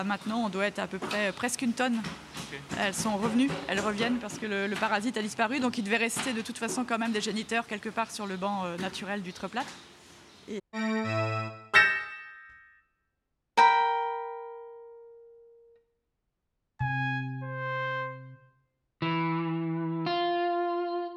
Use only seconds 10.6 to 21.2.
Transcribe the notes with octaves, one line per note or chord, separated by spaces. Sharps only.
A3 A#6 D7
A2 E5 E6 D#7
E6 G6 A6 A#6 C#7 E7
A#4 G5 B5
C3 G#5
C5
E3
F4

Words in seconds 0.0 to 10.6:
maintenant, on doit être à peu près presque une tonne. Elles sont revenues, elles reviennent parce que le, le parasite a disparu, donc il devait rester de toute façon quand même des géniteurs quelque part sur le banc euh, naturel d'huîtres plates. Et